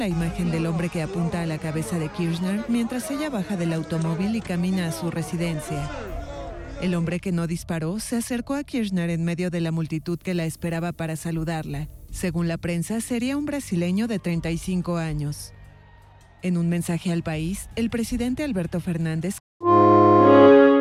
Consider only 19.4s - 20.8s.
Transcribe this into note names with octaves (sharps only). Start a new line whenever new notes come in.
G#2 F4
C#4 G#4